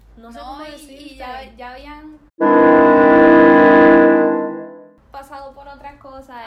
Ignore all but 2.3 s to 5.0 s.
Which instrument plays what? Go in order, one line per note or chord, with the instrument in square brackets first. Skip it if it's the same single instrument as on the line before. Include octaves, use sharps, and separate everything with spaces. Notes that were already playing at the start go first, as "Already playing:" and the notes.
[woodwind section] D#3 E3 G#3 C4 D4 E4